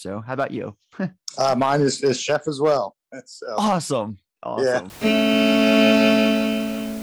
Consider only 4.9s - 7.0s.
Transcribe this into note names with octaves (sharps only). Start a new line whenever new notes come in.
A3 C#4